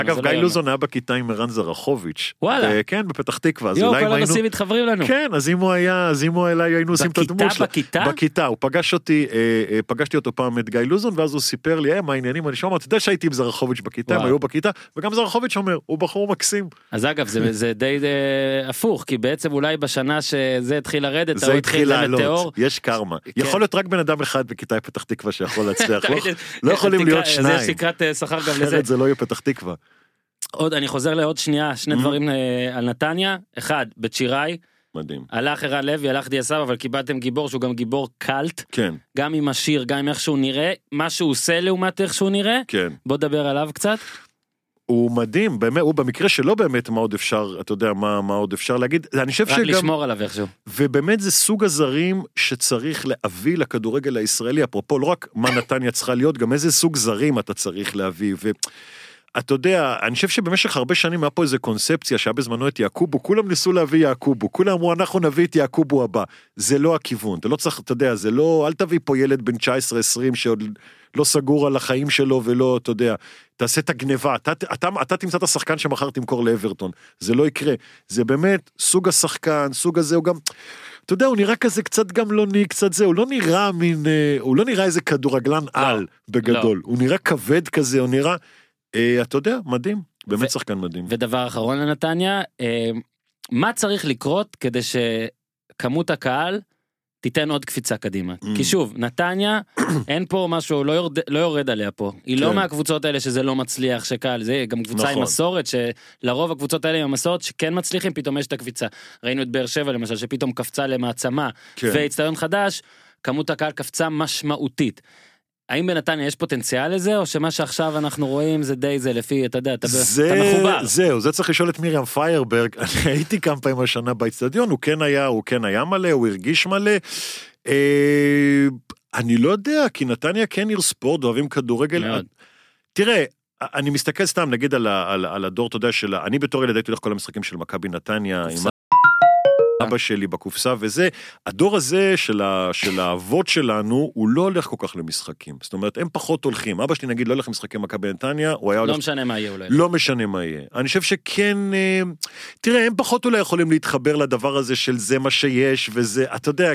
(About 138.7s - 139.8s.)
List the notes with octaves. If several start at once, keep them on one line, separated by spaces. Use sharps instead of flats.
B5
F6
F5
C#5
A#4